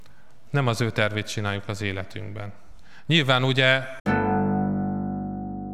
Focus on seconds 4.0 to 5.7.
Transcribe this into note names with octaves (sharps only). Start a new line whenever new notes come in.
G1 A3 B3 A4